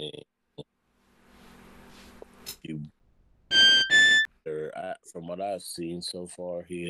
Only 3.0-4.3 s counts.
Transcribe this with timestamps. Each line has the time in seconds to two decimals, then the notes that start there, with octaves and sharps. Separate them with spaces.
3.52 G6
3.91 A6